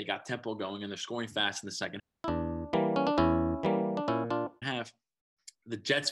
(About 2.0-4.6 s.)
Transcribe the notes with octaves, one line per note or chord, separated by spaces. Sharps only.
E4
E2 D4
E3 G3 A#3
C#4
D4
E2 C#4 E4
E3 G3 A#3
D4
A#2 C#4 E4
D4 F4